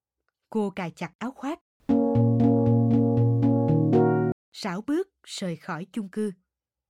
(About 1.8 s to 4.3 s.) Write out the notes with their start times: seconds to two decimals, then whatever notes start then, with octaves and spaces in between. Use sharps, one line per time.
1.89 A#3 C#4
2.15 A#2
2.40 A#3 C#4
2.66 A#2
2.91 A#3 C#4
3.17 A#2
3.42 A#3 C#4
3.68 D#3
3.93 A#3 F#4 A#4